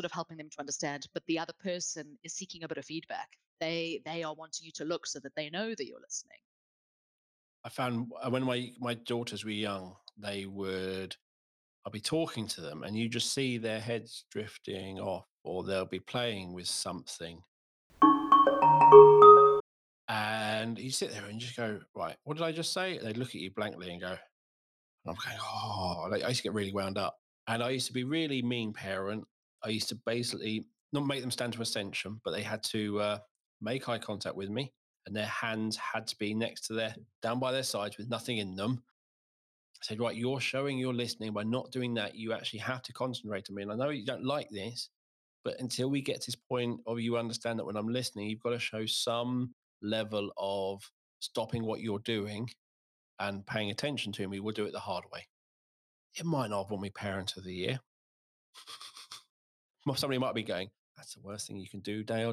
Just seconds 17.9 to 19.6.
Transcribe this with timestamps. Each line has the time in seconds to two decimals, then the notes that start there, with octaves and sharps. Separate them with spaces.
18.02 D#4 C#6
18.32 C#6
18.47 C#5
18.62 A#5
18.81 A#5
18.92 G#4 C#6
19.22 D#6
19.37 C#5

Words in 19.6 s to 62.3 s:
and you sit there and just go, right, what did I just say? They look at you blankly and go, and I'm going, oh, I used to get really wound up, and I used to be really mean parent. I used to basically not make them stand to attention, but they had to uh, make eye contact with me, and their hands had to be next to their down by their sides with nothing in them said, right, you're showing you're listening. By not doing that, you actually have to concentrate on me. And I know you don't like this, but until we get to this point of you understand that when I'm listening, you've got to show some level of stopping what you're doing and paying attention to me. We'll do it the hard way. It might not have won me Parent of the Year. Somebody might be going, that's the worst thing you can do, Dale.